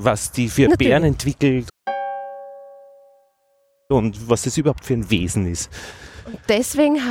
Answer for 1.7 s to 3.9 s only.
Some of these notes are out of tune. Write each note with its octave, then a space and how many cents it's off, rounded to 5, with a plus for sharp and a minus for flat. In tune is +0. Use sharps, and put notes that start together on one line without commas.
C#5 +10 G5 +20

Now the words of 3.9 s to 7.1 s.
und was das überhaupt für ein Wesen ist. Und deswegen